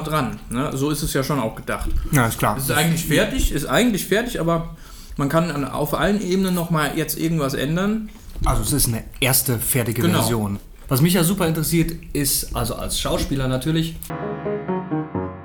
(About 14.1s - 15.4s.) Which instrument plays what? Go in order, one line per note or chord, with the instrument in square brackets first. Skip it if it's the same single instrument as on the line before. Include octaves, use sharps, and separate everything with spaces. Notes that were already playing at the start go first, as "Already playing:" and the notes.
Already playing: [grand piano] D#2 C#3 E3
[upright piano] G#3
G#3
F#3
D#3
F#2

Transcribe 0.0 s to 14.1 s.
dran. Ne? So ist es ja schon auch gedacht. Ja, ist klar. Es ist eigentlich fertig, ist eigentlich fertig, aber man kann an- auf allen Ebenen noch mal jetzt irgendwas ändern. Also es ist eine erste fertige Genau. Version. Was mich ja super interessiert, ist, also als Schauspieler natürlich,